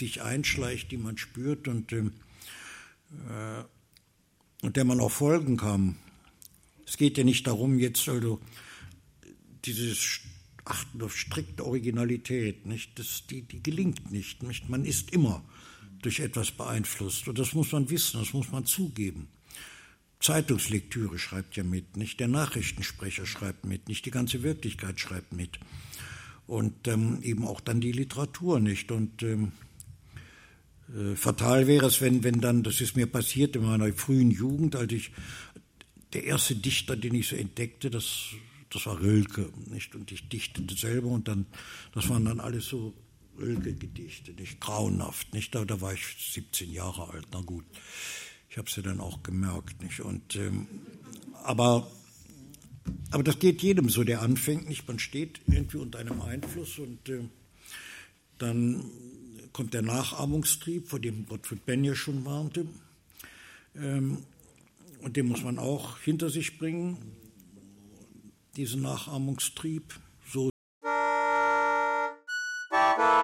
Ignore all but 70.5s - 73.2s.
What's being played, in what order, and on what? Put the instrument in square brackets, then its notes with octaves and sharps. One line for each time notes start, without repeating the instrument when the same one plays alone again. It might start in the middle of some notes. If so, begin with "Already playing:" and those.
[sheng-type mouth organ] D4 A#4
F#6
E4 G4 D5 A5 C#6
A#3 E4 A4 B4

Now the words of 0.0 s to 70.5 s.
sich einschleicht, die man spürt und, ähm, äh, und der man auch folgen kann. Es geht ja nicht darum, jetzt also dieses Achten auf strikte Originalität, nicht? Das, die, die gelingt nicht, nicht. Man ist immer durch etwas beeinflusst. Und das muss man wissen, das muss man zugeben. Zeitungslektüre schreibt ja mit, nicht der Nachrichtensprecher schreibt mit, nicht die ganze Wirklichkeit schreibt mit. Und ähm, eben auch dann die Literatur nicht. Und ähm, äh, fatal wäre es, wenn, wenn dann, das ist mir passiert in meiner frühen Jugend, als ich, der erste Dichter, den ich so entdeckte, das, das war Rilke, nicht? Und ich dichtete selber und dann, das waren dann alles so Rilke-Gedichte, nicht grauenhaft, nicht? Da, da war ich 17 Jahre alt, na gut. Ich habe es ja dann auch gemerkt, nicht? Und, ähm, aber, aber das geht jedem so, der anfängt, nicht? Man steht irgendwie unter einem Einfluss und äh, dann kommt der Nachahmungstrieb, vor dem Gottfried Benn ja schon warnte. Ähm, und den muss man auch hinter sich bringen, diesen Nachahmungstrieb, so